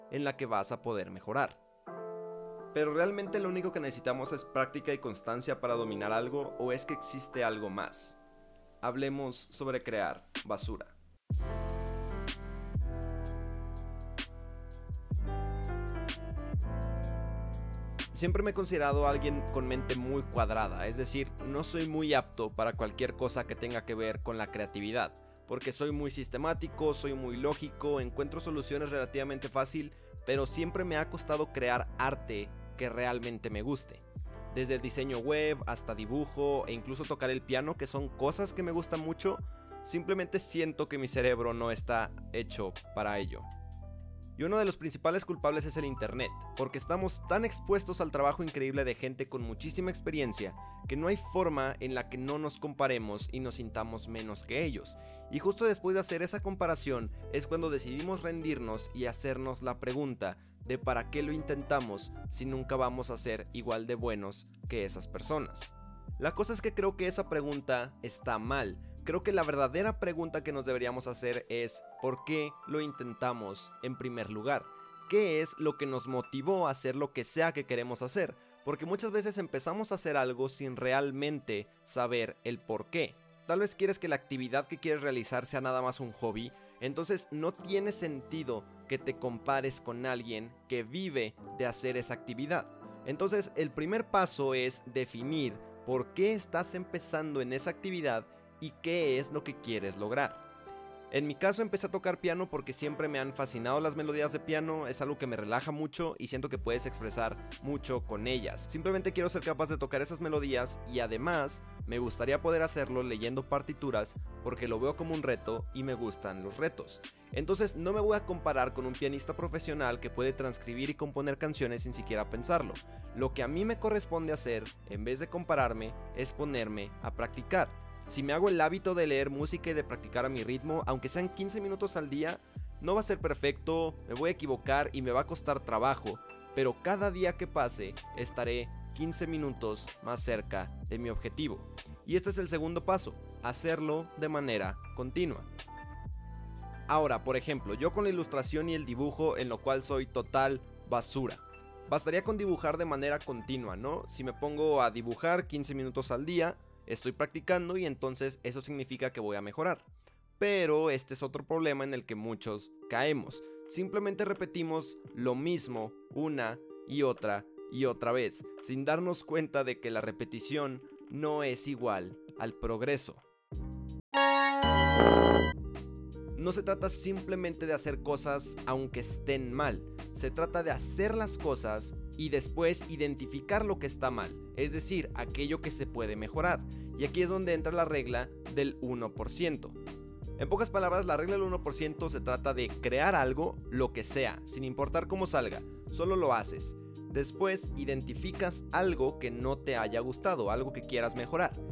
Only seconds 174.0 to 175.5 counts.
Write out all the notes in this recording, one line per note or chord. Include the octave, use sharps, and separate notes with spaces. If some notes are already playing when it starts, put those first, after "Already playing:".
C#4 C#5 A#5
D#2 B5 G6
A#1